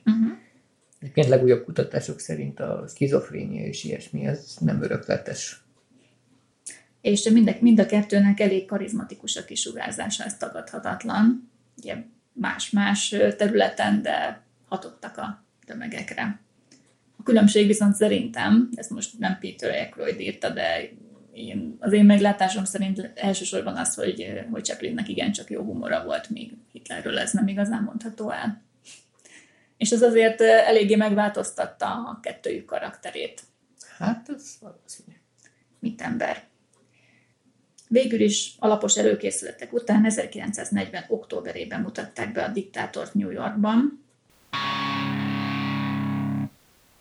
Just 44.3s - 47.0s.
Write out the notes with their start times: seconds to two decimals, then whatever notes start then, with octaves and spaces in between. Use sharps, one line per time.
44.53 G#2 C#3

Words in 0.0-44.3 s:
Uh-huh. Egyébként legújabb kutatások szerint a skizofrénia és ilyesmi, ez nem örökletes. És mind, mind a kettőnek elég karizmatikus a kisugárzása, ez tagadhatatlan. Ugye más-más területen, de hatottak a tömegekre. A különbség viszont szerintem, ez most nem Peter Aykroyd írta, de én, az én meglátásom szerint elsősorban az, hogy, hogy Chaplinnek igencsak jó humora volt, míg Hitlerről ez nem igazán mondható el. És ez azért eléggé megváltoztatta a kettőjük karakterét. Hát, ez valószínű. Mit ember. Végül is alapos előkészületek után 1940. októberében mutatták be a diktátort New Yorkban.